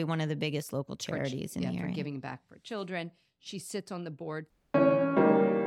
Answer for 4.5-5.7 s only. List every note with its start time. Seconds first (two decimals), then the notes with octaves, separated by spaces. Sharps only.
4.74 E3 C#4
5.16 G3 A#3 D#4